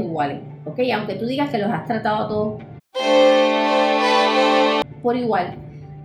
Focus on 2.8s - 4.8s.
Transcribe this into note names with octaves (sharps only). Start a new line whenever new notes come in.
A3 D4 G4 C5
C5
B4
C5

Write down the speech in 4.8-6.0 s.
por igual,